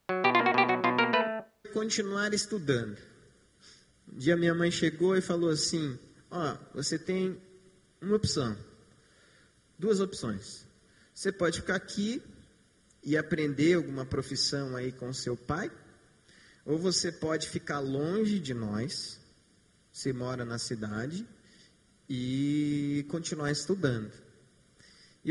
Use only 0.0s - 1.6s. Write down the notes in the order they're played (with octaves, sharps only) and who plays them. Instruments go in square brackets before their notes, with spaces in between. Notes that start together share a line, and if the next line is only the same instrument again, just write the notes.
[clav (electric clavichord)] F#3
B2 G4
F4
A#3
F#4
B2 G4
F#3 F#4
B2 F4
A#3 A#4
A3 B4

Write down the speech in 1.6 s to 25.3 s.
continuar estudando. Um dia minha mãe chegou e falou assim: Ó, oh, você tem uma opção, duas opções. Você pode ficar aqui e aprender alguma profissão aí com seu pai, ou você pode ficar longe de nós, você mora na cidade, e continuar estudando. E